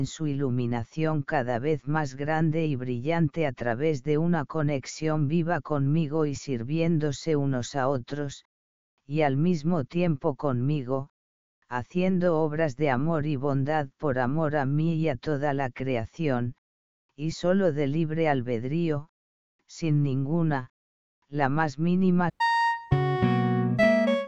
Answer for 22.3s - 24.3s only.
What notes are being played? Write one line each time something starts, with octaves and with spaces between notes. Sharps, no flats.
A#5
C#3 F#4
B2 F#3 A#3
G#3 A#3 E5
C#5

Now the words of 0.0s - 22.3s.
su iluminación cada vez más grande y brillante a través de una conexión viva conmigo y sirviéndose unos a otros, y al mismo tiempo conmigo, haciendo obras de amor y bondad por amor a mí y a toda la creación, y solo de libre albedrío, sin ninguna, la más mínima